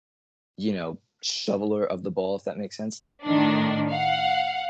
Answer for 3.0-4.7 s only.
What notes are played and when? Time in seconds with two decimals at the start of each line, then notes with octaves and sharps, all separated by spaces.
3.24 A2 D#3 D4
3.90 F5 F#5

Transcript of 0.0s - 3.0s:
you know, shoveler of the ball, if that makes sense.